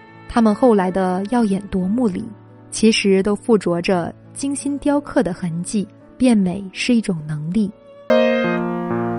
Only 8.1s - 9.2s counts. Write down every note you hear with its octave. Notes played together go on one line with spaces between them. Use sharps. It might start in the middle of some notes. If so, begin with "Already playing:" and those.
Already playing: A#3 C5 D#5
F3
A#2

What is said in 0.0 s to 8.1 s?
她们后来的耀眼夺目里。其实都附着着精心雕刻的痕迹。变美是一种能力，